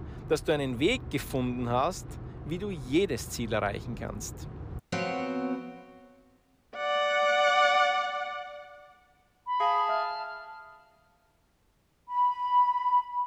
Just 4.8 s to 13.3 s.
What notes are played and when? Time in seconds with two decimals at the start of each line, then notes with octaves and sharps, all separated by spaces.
4.92 F3 B3 C4 F#4 C5 C#5
6.77 D5 F#5
9.46 B5
9.60 G#4 F5 A5
9.89 E5 F6
12.09 B5